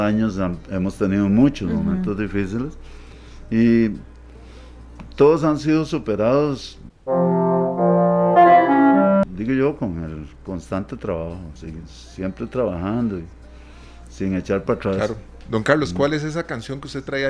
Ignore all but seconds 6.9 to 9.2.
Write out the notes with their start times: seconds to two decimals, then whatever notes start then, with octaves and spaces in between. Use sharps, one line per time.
7.08 C3 F3
7.76 A#2 F3
8.36 F4
8.45 C3 E3 E4
8.67 C#4
8.91 G3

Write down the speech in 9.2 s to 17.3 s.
digo yo, con el constante trabajo, siempre trabajando y sin echar para atrás. Claro. Don Carlos, ¿cuál es esa canción que usted traía